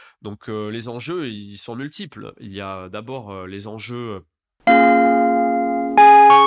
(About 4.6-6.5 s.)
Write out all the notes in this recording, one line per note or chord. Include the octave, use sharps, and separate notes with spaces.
A#3 C#4 F4 G#4 F5
C#4 G#4 G#5
C#6